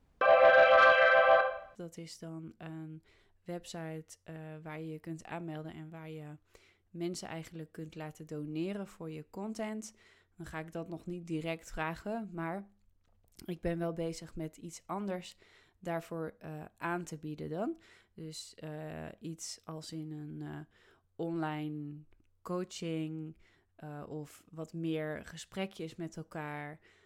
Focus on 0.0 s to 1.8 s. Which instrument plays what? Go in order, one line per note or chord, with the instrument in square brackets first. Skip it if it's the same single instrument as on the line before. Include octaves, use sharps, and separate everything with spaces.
[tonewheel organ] C5 D5 E5 G5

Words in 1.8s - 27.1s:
Dat is dan een website waar je je kunt aanmelden en waar je mensen eigenlijk kunt laten doneren voor je content. Dan ga ik dat nog niet direct vragen, maar ik ben wel bezig met iets anders daarvoor aan te bieden dan. Dus iets als in een online coaching uh, of wat meer gesprekjes met elkaar.